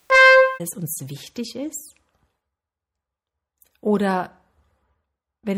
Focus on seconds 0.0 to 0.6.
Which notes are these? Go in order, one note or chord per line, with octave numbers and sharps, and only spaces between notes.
C5